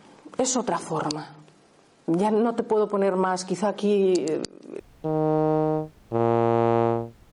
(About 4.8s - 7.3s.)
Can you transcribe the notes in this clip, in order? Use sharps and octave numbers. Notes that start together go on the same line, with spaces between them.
D#3
A#2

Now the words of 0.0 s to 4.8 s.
es otra forma. Ya no te puedo poner más, quizá aquí eh,